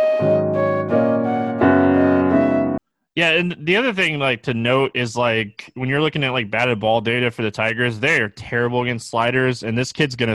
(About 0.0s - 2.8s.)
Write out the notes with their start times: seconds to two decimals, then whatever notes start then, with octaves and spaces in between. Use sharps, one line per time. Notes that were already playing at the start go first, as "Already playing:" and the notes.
Already playing: D#5
0.19 G#2 D#3 F#3 C#4
0.55 C#5
0.90 A#2 A#3 C#4 D#5
1.25 F#5
1.60 F#2 C#3 F#3 B3 F#4 E5
1.96 D#5
2.31 C#3 G#3 B3 D#4 F#4 E5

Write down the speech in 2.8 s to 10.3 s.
Yeah, and the other thing like to note is like when you're looking at like batted ball data for the Tigers, they are terrible against sliders, and this kid's gonna